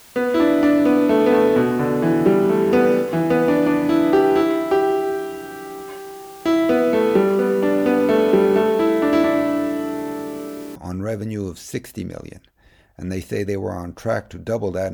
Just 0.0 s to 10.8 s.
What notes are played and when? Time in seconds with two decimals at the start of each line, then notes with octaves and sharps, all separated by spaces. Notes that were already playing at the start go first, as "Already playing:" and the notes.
0.16 B3
0.34 E4
0.40 D4
0.63 D4
0.85 B3
1.09 A3
1.26 B3
1.32 A3
1.56 B2
1.79 D3
2.02 E3
2.26 G3
2.49 A3
2.73 B3
3.13 E3
3.30 B3
3.48 D4
3.66 D4
3.89 E4
4.13 G4
4.36 E4
4.71 G4
6.46 E4
6.69 B3
6.93 A3
7.15 G3
7.39 B3
7.63 D4
7.86 B3
8.09 A3
8.33 G3
8.56 A3
8.79 E4
9.02 D4
9.13 E4
9.24 D4